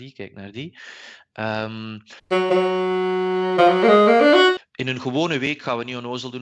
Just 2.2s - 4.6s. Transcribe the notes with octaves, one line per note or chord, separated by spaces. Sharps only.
F#3
F#3
F3
F#3
A#3
G#3
A#3
D4
F#4